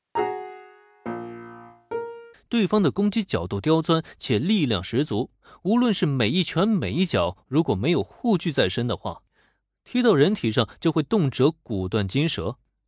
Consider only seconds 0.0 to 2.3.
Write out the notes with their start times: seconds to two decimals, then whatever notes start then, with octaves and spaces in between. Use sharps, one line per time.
0.15 F#4 G#4 A#5
1.06 A#1
1.91 A#4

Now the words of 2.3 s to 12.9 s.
对方的攻击角度刁钻且力量十足，无论是每一拳每一脚，如果没有护具在身的话，踢到人体上就会动辄骨断筋折。